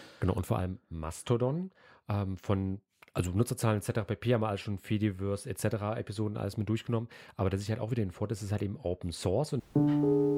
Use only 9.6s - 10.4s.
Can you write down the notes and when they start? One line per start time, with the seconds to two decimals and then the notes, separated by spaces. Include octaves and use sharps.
9.75 D3
10.03 G#4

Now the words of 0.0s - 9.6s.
Genau, und vor allem Mastodon ähm, von also Nutzerzahlen etc. pp. haben wir alles schon Fediverse etc. Episoden alles mit durchgenommen. Aber dass ich halt auch wieder den Vorteil, es ist halt eben Open Source und